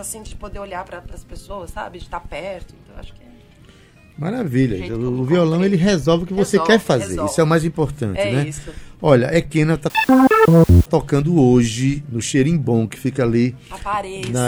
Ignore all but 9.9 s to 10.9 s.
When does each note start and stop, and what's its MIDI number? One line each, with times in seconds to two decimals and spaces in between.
9.95 10.04 81
10.09 10.27 60
10.31 10.45 69
10.48 10.63 52
10.69 10.80 41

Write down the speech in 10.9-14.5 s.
tocando hoje no Xerimbom, que fica ali. Na,